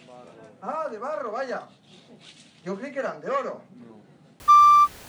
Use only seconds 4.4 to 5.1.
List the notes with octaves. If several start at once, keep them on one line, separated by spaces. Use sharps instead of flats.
D6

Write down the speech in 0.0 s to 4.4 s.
Ah, de barro, vaya. Yo creí que eran de oro.